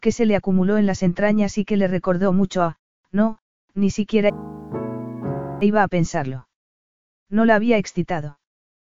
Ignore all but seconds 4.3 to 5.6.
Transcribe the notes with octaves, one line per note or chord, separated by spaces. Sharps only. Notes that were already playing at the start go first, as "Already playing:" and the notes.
Already playing: D#2 D#3 G#3
B2 A3 E4 A4 C#5
C#2 C#3 F#3 C#4 G#4